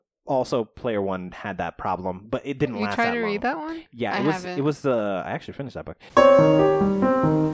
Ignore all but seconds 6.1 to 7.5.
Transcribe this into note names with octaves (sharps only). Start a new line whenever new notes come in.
C4 C#5
D#3
G4
G3
C4
D#3